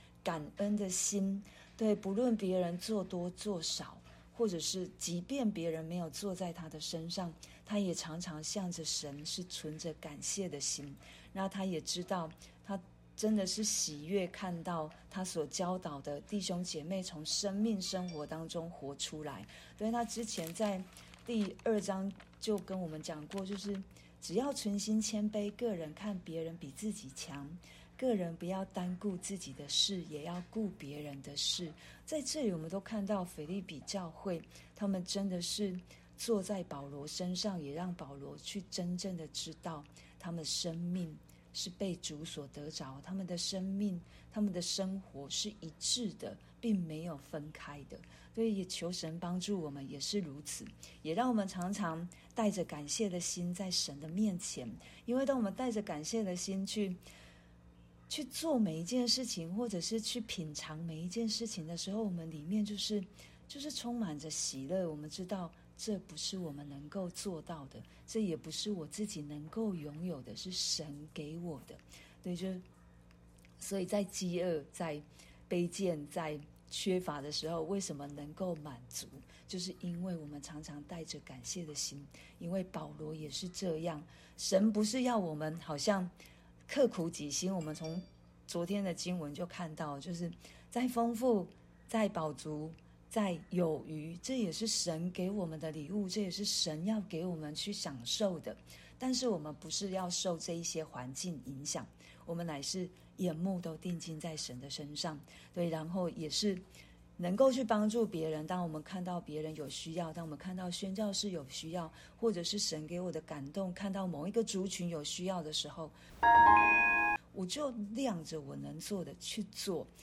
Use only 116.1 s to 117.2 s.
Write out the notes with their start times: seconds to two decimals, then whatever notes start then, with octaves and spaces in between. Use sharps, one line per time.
116.23 F5 A#5 G#6
116.35 A#5
116.46 G#5 C6
116.57 D#7